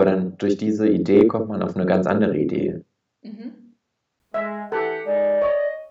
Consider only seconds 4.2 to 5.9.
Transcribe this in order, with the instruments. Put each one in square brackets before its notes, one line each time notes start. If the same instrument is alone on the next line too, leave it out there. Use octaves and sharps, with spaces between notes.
[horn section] G#3 [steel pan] E5
[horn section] E3 G4 F#5 [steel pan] A4
[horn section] G#3 D#4 [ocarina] D5
[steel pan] C#5 [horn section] D#5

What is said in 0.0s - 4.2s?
dann durch diese Idee kommt man auf eine ganz andere Idee. Mhm.